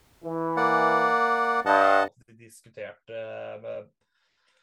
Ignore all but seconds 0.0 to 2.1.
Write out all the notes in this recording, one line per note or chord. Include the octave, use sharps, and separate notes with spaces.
E3
A#3 D5 F#5
G2 D#5 F#5 A5